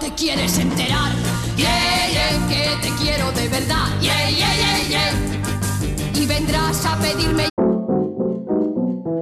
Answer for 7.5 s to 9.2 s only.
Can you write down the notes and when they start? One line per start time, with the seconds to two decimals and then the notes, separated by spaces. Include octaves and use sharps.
7.58 A2 F#3 A3 C4
7.87 G2 D#3 A3 C4 F#4
8.16 C3 F#3 A3 C4
8.47 A2 G3 D#4 F#4 B4
8.76 B2 F#3 C4
9.05 E3